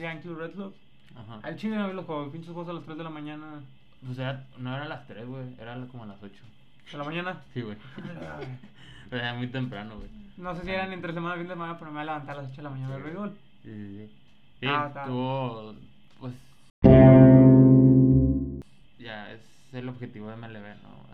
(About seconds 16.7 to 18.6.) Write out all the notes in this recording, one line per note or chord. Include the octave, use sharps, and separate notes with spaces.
C#2 C3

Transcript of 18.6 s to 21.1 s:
ya es el objetivo de MLB, ¿no?